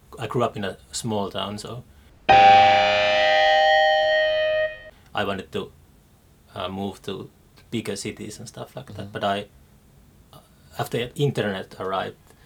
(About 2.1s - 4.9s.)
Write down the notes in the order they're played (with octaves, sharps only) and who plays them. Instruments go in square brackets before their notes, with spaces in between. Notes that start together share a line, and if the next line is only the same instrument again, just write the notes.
[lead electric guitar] C5 D#5 [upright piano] G5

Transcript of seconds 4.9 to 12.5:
I wanted to uh, move to bigger cities and stuff like mm-hmm. that. But I, after the internet arrived,